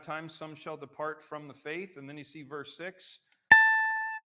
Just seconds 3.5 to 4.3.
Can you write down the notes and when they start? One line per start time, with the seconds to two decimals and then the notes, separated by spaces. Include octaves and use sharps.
3.52 A5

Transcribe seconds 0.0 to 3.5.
times some shall depart from the faith. And then you see verse 6